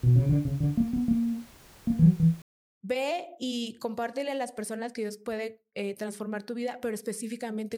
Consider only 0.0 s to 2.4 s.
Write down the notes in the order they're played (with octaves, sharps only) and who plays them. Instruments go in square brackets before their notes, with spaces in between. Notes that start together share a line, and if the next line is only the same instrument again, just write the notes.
[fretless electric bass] B2
C#3
D3
C#3
D3
A#3
B3
A#3
A#3
E3
F#3
E3